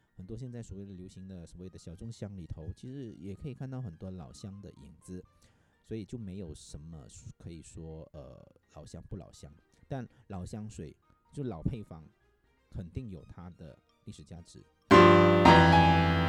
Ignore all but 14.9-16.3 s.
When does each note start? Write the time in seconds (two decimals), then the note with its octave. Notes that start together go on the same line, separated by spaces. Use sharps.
14.91 G2 F3 C6
15.45 F2 E3 A#5
15.72 G#5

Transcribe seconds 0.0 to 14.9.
很多现在所谓的流行的所谓的小众香里头，其实也可以看到很多老香的影子，所以就没有什么可以说呃老香不老香。但老香水。就老配方，肯定有它的历史价值，